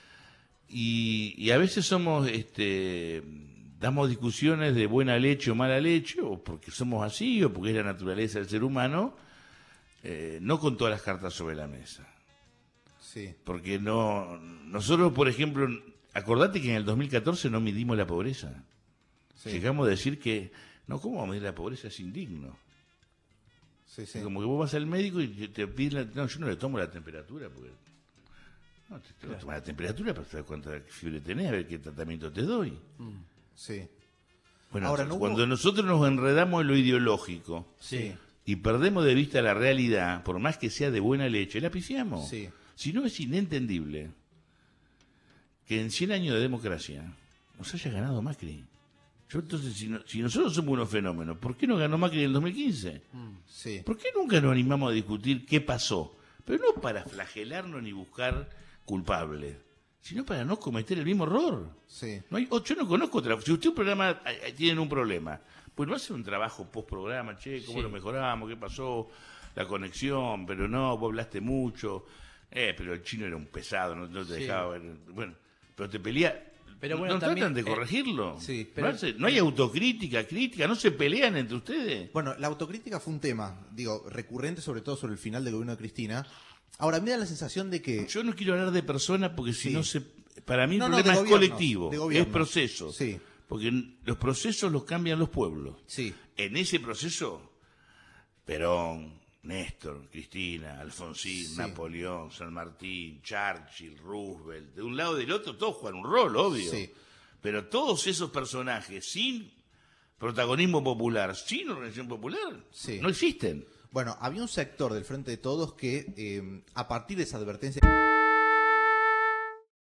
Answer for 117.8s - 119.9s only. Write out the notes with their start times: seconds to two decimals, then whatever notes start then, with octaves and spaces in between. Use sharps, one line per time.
117.83 D#4 A4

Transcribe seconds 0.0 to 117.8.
Y, y a veces somos, este, damos discusiones de buena leche o mala leche, o porque somos así, o porque es la naturaleza del ser humano, eh, no con todas las cartas sobre la mesa. Sí. Porque no, nosotros, por ejemplo, acordate que en el 2014 no midimos la pobreza. Sí. Llegamos a decir que, no, ¿cómo vamos a medir la pobreza? Es indigno. Sí, sí. Como que vos vas al médico y te, te piden la, No, yo no le tomo la temperatura porque. No, te que tomar la temperatura para saber cuánta fiebre tenés, a ver qué tratamiento te doy. Sí. Bueno, Ahora, entonces, ¿no hubo- cuando nosotros nos enredamos en lo ideológico Sí. y perdemos de vista la realidad, por más que sea de buena leche, la pifiamos. Sí. Si no es inentendible que en 100 años de democracia nos haya ganado Macri. Yo entonces, si, no- si nosotros somos unos fenómenos, ¿por qué no ganó Macri en el 2015? Sí. ¿Por qué nunca nos animamos a discutir qué pasó? Pero no para flagelarnos ni buscar culpables, sino para no cometer el mismo error. Sí. No hay, o yo no conozco otra. Si usted un programa eh, eh, tienen un problema, pues no hace un trabajo post programa, che, cómo Sí. lo mejoramos, qué pasó, la conexión, pero no, vos hablaste mucho, eh, pero el chino era un pesado, no, no te Sí. dejaba ver. Bueno, pero te pelea. Pero no bueno, no también, tratan de eh, corregirlo. sí, no, pero- hace- no hay autocrítica, crítica, no se pelean entre ustedes. Bueno, la autocrítica fue un tema, digo, recurrente sobre todo sobre el final del gobierno de Cristina. Ahora, me da la sensación de que... Yo no quiero hablar de personas porque si Sí. no se... Para mí el no, problema de es colectivo, de es proceso. Sí. Porque los procesos los cambian los pueblos. Sí, En ese proceso, Perón, Néstor, Cristina, Alfonsín, Sí. Napoleón, San Martín, Churchill, Roosevelt, de un lado y del otro, todos juegan un rol, obvio. Sí. Pero todos esos personajes sin protagonismo popular, sin organización popular, Sí. no existen. Bueno, había un sector del Frente de Todos que, eh, a partir de esa advertencia